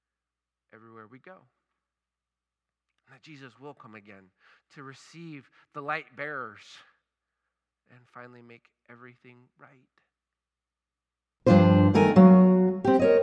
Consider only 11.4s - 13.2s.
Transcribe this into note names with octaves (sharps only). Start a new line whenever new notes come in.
G2 F3 C#4 D4 F4 C5
E2 D#3 A3 A#4 C#5 G#5
F#3 F#4 F5
C4 G4
A#4 C#5 D#5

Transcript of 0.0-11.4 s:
everywhere we go. That Jesus will come again to receive the light bearers and finally make everything right.